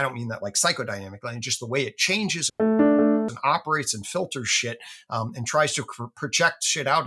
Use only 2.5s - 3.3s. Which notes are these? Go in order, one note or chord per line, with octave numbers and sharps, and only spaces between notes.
A3
D4
A3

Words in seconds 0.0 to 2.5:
I don't mean that like psychodynamically, and just the way it changes